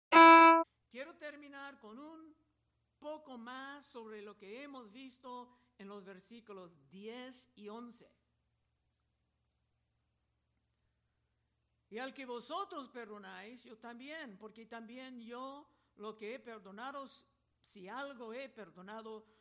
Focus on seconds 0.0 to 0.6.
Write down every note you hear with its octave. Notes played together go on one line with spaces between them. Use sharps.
E4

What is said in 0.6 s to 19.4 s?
Quiero terminar con un poco más sobre lo que hemos visto en los versículos 10 y 11. Y al que vosotros perdonáis, yo también, porque también yo lo que he perdonado, si algo he perdonado,